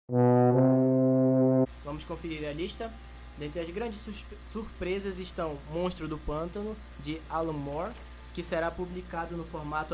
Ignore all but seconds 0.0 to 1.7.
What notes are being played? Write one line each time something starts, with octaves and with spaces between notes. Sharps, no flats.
B2
C3